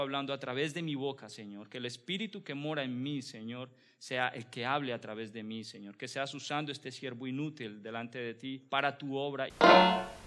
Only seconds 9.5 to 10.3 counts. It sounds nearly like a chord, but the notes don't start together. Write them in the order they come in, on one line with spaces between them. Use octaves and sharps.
A#3 F4 A3 F#3